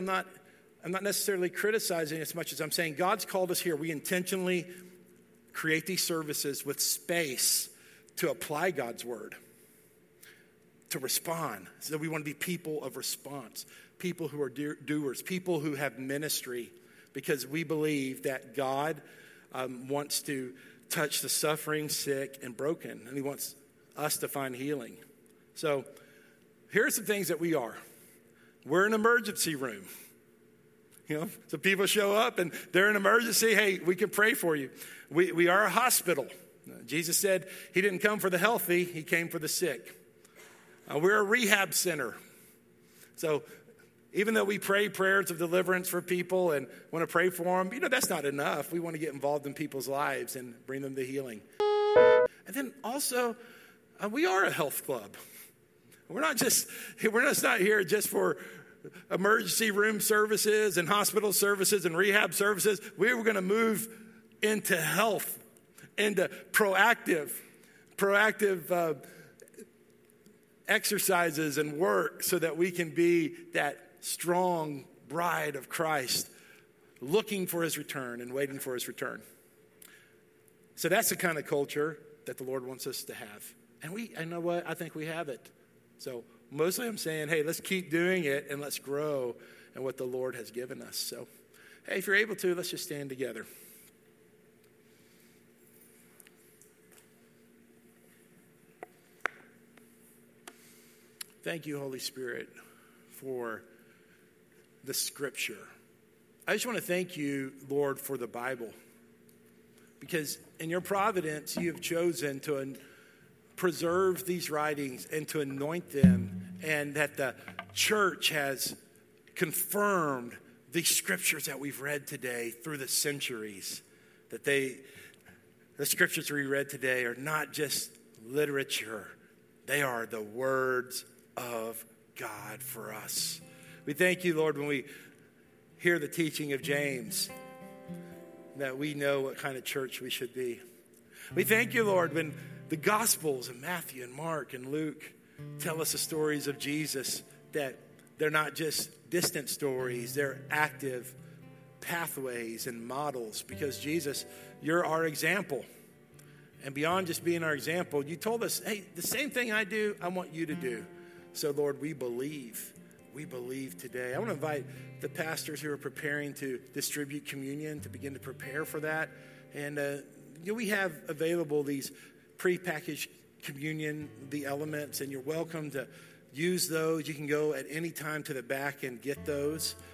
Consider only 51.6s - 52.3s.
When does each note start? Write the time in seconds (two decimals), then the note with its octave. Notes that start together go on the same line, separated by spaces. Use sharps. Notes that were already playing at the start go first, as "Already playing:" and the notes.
Already playing: G#4
51.95 A4 B4 D#5